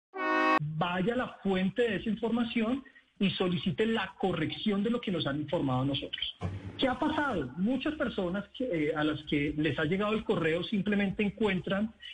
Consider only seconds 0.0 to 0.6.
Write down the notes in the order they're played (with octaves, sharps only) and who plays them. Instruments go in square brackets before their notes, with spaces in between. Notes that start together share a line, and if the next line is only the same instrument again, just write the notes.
[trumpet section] C4 D#4 F#4